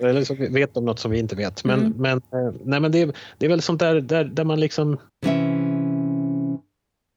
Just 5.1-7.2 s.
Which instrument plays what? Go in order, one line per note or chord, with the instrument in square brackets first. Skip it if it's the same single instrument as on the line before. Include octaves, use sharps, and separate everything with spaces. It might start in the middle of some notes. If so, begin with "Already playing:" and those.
[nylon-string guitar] C3 E3 C#4 E5